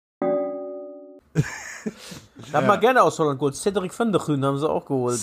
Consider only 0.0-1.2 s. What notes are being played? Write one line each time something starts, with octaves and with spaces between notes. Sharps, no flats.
C#4 D4 F#4 D5 G5 D#6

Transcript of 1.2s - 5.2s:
Da hat man gerne aus Holland geholt. Cedric van der Grün haben sie auch geholt.